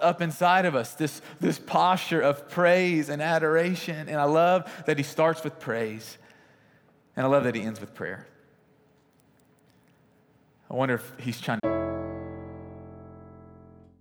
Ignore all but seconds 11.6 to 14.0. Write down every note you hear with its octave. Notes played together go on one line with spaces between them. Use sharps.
F1 E4 C#5